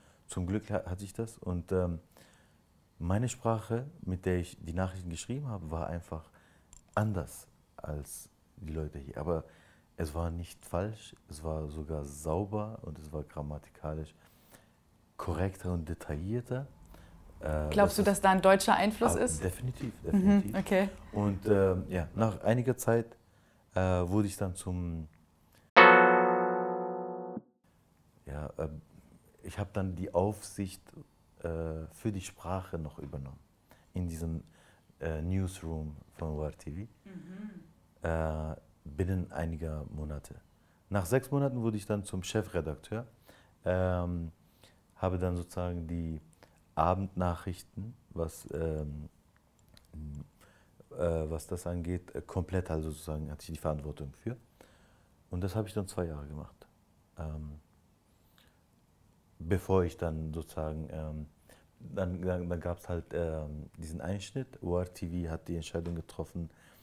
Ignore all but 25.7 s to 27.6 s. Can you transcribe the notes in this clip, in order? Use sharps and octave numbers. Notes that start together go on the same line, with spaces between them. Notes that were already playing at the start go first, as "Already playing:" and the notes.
F3 F#3 B3 F#4 A4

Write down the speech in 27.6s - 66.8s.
ja, äh, ich habe dann die Aufsicht äh, für die Sprache noch übernommen in diesem äh, Newsroom von WarTV mhm. binnen einiger Monate. Nach sechs Monaten wurde ich dann zum Chefredakteur, ähm, habe dann sozusagen die Abendnachrichten, was, ähm, äh, was das angeht, äh, komplett also sozusagen hatte ich die Verantwortung für. Und das habe ich dann zwei Jahre gemacht. Ähm, bevor ich dann sozusagen, ähm, dann, dann, dann gab es halt ähm, diesen Einschnitt. ORTV hat die Entscheidung getroffen,